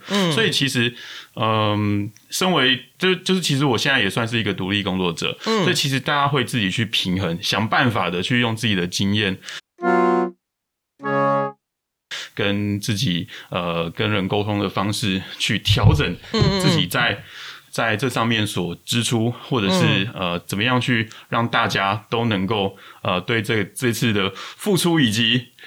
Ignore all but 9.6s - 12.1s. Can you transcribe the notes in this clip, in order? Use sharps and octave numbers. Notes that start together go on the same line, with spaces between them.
F#3 B3 F4
C#3 G#3 C#4 G#4 C#5